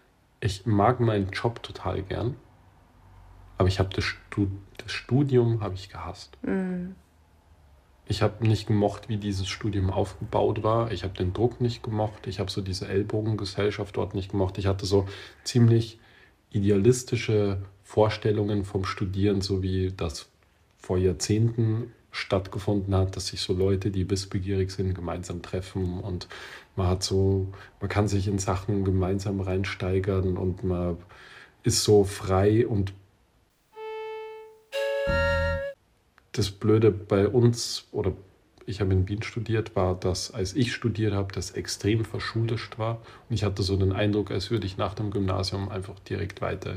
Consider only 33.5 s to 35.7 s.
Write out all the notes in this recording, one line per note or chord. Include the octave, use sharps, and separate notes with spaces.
A4
A4 C#5
D#1 E2 A#5 F6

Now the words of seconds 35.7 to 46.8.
das Blöde bei uns oder ich habe in Wien studiert, war, dass als ich studiert habe, das extrem verschulischt war. Und ich hatte so den Eindruck, als würde ich nach dem Gymnasium einfach direkt weiter